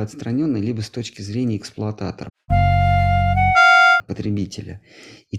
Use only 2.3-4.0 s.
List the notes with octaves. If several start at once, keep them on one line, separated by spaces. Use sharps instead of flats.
F#1 F5
F#5
F5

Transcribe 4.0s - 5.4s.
потребителя. И